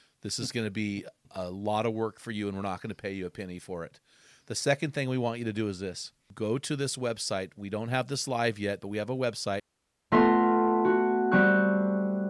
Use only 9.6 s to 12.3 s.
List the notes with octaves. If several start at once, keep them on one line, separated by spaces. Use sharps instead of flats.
A3 B3 F4 E5 C6 A#6
F#4
G3 C4 C#6 F#6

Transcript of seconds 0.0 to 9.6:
This is going to be a lot of work for you, and we're not going to pay you a penny for it. The second thing we want you to do is this go to this website. We don't have this live yet, but we have a website.